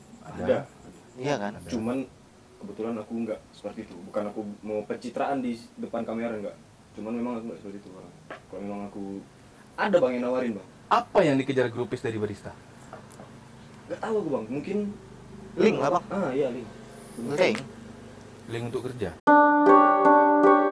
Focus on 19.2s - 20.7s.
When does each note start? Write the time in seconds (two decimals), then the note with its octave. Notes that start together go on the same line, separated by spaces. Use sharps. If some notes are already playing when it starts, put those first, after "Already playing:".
19.27 D4
19.66 G4 C#5
20.05 D4
20.43 G4 C#5